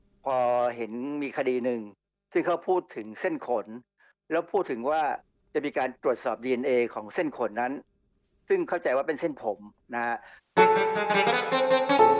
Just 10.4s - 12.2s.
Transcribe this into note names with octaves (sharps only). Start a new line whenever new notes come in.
F#3 A4
G3
G#3
G#3
G3
A#3
B3
C4
C4
C#4
A4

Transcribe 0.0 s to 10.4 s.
พอเห็นมีคดีหนึ่งที่เขาพูดถึงเส้นขนแล้วพูดถึงว่า จะมีการตรวจสอบ DNA ของเส้นขนนั้น ซึ่งเข้าใจว่าเป็นเส้นผมนะฮะ